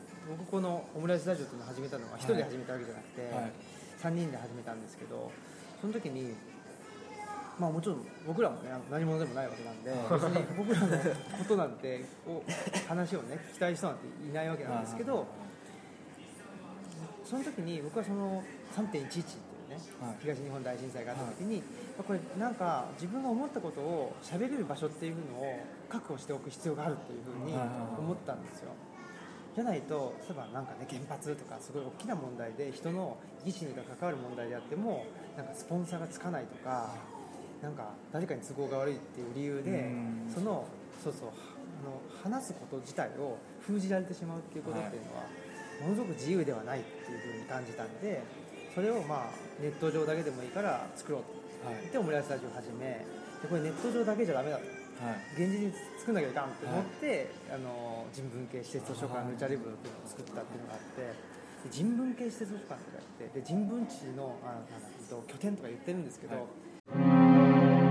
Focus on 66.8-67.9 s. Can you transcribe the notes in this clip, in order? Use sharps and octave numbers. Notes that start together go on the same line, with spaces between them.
C#3 F3 C4